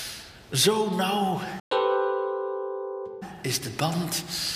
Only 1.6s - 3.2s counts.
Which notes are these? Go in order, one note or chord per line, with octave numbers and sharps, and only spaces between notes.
G4 A4 B4 C5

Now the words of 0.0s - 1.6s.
zo nauw